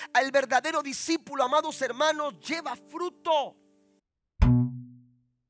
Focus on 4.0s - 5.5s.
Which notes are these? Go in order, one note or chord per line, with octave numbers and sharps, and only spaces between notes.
B2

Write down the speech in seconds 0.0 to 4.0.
El verdadero discípulo, amados hermanos, lleva fruto.